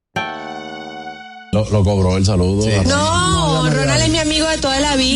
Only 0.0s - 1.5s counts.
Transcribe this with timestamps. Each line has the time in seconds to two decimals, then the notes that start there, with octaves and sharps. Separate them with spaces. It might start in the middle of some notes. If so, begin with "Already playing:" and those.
0.16 D#2 A3 F#5 G5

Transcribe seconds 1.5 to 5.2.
Lo, lo cobró el saludo. No, Ronald es mi amigo de toda la vida.